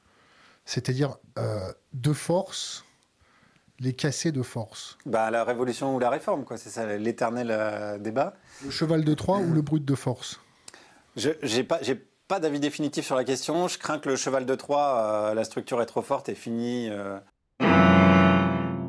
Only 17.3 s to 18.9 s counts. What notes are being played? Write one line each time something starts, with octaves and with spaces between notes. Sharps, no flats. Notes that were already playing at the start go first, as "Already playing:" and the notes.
F#2 C3 E3 F3 G#3 A3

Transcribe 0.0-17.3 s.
C'est-à-dire euh, de force, les casser de force. Bah, la révolution ou la réforme, quoi. C'est ça l'éternel euh, débat. Le cheval de Troie ou le brut de force? Je n'ai pas, pas d'avis définitif sur la question. Je crains que le cheval de Troie, euh, la structure est trop forte et finit